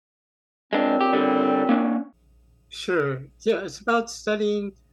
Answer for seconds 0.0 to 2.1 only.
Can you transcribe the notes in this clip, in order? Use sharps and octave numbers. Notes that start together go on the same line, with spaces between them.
A#2 C#3 G#3 C4 D4
G4
D3 G3
A#3 C#4 D4